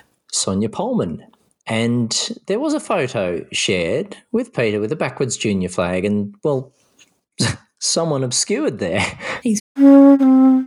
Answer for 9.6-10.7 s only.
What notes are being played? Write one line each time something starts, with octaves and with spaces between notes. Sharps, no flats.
C#4
C#4
C4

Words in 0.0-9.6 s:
Sonia Polman. And there was a photo shared with Peter with a backwards junior flag, and well, someone obscured there. He's